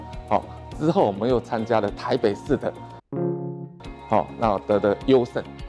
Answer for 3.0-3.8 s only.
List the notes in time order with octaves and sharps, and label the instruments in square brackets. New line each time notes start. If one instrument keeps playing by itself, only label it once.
[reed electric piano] C#3 F3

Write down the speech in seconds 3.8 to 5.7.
好，那得的优胜